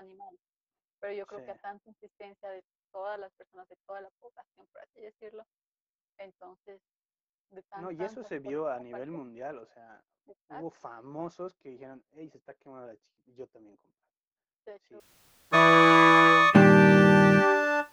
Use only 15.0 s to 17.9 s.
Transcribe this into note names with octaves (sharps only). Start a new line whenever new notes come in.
E3 D5 C#6 D#6
G2 A#2 D#3 D4 G4 A5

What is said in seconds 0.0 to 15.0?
animales. Pero yo creo que Sí. a tanta insistencia de todas las personas, de toda la población, por así decirlo, entonces... De tan, No, y eso se vio a nivel mundial, o sea, exacto, hubo famosos que dijeron, hey, se está quemando la chiquita, yo también compré. se ha hecho